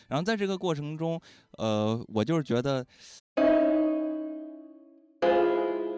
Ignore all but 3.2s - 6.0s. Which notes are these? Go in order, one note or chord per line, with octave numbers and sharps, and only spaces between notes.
C#4 D#4 E4
G#3 E4 F4 G#4 C5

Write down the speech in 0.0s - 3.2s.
然后在这个过程中，呃，我就是觉得。